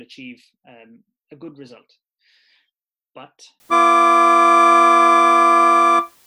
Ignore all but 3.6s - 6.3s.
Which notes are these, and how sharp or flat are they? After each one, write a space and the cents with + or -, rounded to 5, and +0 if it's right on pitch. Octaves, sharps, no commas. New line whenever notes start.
B3 -40 F4 -45 D6 +0